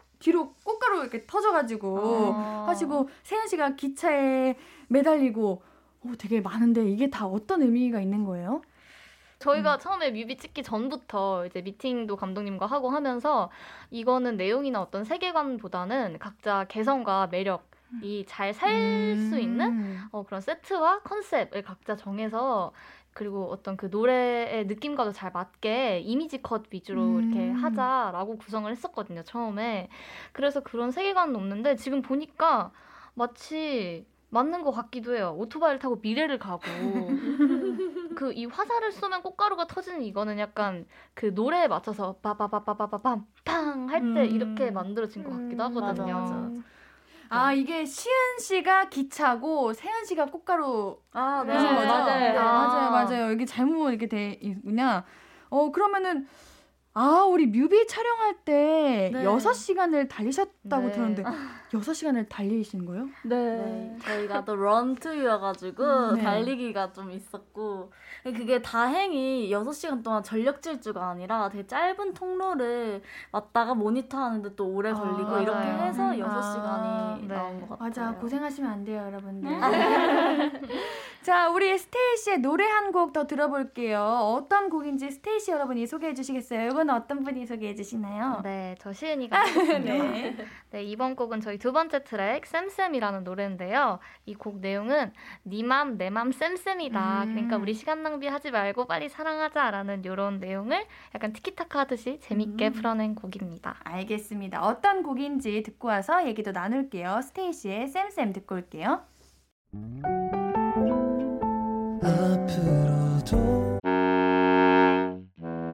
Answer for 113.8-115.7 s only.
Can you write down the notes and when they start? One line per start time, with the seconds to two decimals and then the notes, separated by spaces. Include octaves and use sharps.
113.85 F#2
115.40 E2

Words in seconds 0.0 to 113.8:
뒤로 꽃가루 이렇게 터져가지고 아. 하시고 세연 씨가 기차에 매달리고 오, 되게 많은데 이게 다 어떤 의미가 있는 거예요? 저희가 음. 처음에 뮤비 찍기 전부터 이제 미팅도 감독님과 하고 하면서 이거는 내용이나 어떤 세계관보다는 각자 개성과 매력 이잘 살수 음. 있는 어, 그런 세트와 컨셉을 각자 정해서 그리고 어떤 그 노래의 느낌과도 잘 맞게 이미지 컷 위주로 음. 이렇게 하자라고 구성을 했었거든요, 처음에. 그래서 그런 세계관은 없는데 지금 보니까 마치 맞는 것 같기도 해요. 오토바이를 타고 미래를 가고. 그 이 화살을 쏘면 꽃가루가 터지는 이거는 약간 그 노래에 맞춰서 빠바바바바바밤 팡 할 때 음. 이렇게 만들어진 것 같기도 음, 하거든요. 맞아, 맞아. 아 이게 시은 씨가 기차고 세은 씨가 꽃가루 아 네. 맞아요. 맞아요. 맞아요 맞아요 이게 잘못 이렇게 돼 있구나 어 그러면은 아, 우리 뮤비 촬영할 때 네. 6시간을 달리셨다고 네. 들었는데 6시간을 달리신 거예요? 네. 네. 저희가 또 런투여가지고 음, 네. 달리기가 좀 있었고 그게 다행히 6시간 동안 전력 질주가 아니라 되게 짧은 통로를 왔다가 모니터 하는데 또 오래 걸리고 아, 이렇게 해서 6시간이 아, 네. 나온 것 같아요. 맞아. 고생하시면 안 돼요, 여러분들. 자, 우리 스테이시의 노래 한 곡 더 들어볼게요. 어떤 곡인지 스테이시 여러분이 소개해 주시겠어요? 이건 어떤 분이 소개해 주시나요? 네, 저 시은이가 네. 네, 이번 곡은 저희 두 번째 트랙 SAME SAME이라는 노래인데요. 이 곡 내용은 니맘 내맘 same same이다. 음. 그러니까 우리 시간 낭비하지 말고 빨리 사랑하자라는 이런 내용을 약간 티키타카 하듯이 재밌게 음. 풀어낸 곡입니다. 알겠습니다. 어떤 곡인지 듣고 와서 얘기도 나눌게요. 스테이시의 쌤쌤 듣고 올게요. 앞으로도